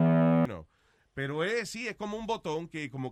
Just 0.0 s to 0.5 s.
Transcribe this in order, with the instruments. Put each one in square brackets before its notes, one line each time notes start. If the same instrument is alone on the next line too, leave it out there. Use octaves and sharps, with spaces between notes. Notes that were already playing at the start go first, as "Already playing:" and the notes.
Already playing: [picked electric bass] E3 B3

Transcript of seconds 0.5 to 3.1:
know. Pero es, sí, es como un botón que como